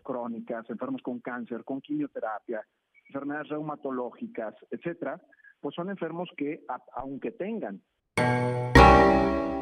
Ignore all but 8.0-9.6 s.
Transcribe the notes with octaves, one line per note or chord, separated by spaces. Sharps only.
B2 C#7
C2 G3 C#4 E4 A#4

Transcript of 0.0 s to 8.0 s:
crónicas, enfermos con cáncer, con quimioterapia, enfermedades reumatológicas, etcétera, pues son enfermos que, aunque tengan